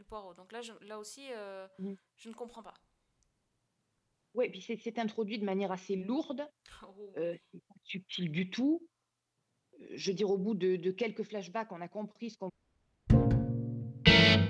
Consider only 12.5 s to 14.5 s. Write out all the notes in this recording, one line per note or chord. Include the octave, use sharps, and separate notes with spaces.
A#2 C#3 A#3 C5
A#2
G2 E3 F3 A3 C#4 A#4